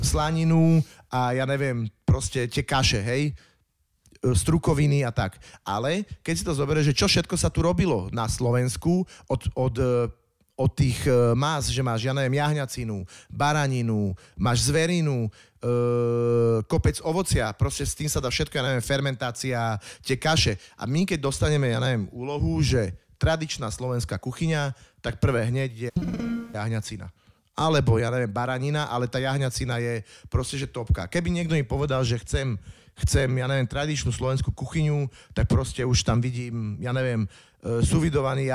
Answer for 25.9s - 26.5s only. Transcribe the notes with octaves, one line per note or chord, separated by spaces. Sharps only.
F3
D4
B3
A3
A#3